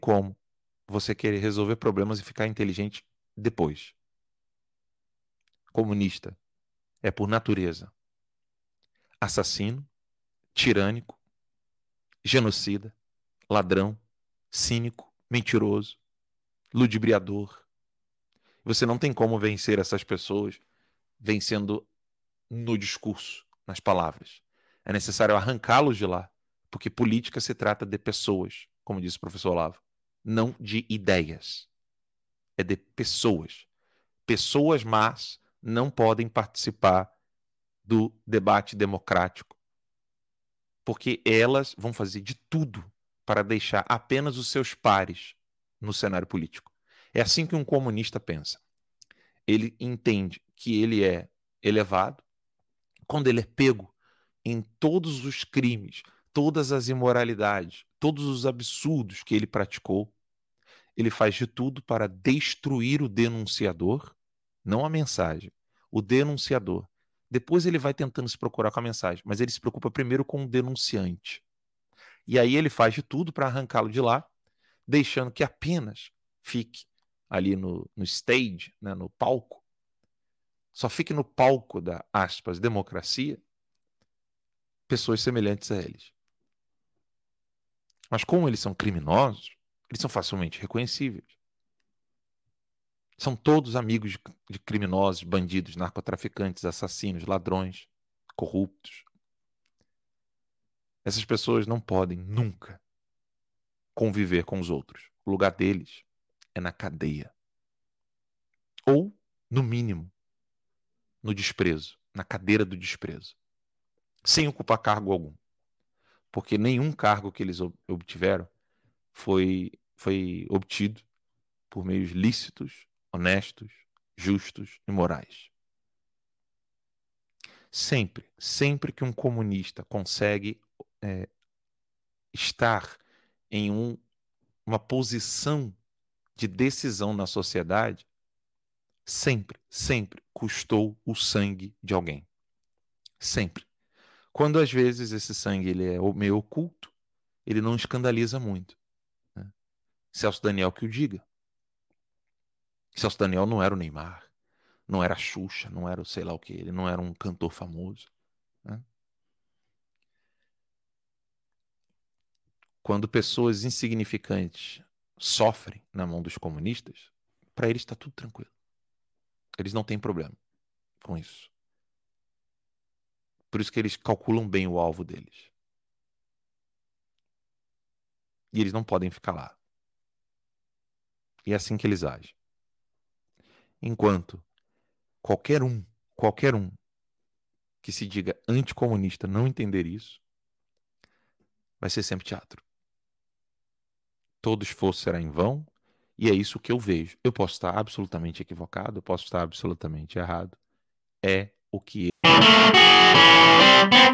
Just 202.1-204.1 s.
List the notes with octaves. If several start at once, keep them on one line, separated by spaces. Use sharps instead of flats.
C#2 E3
A3 A#3
F#4 G#4
E3 C#4
G3 C4
B3 C4